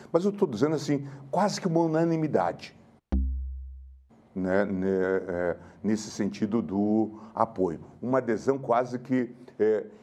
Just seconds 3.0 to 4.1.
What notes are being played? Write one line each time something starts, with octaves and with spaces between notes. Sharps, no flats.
C2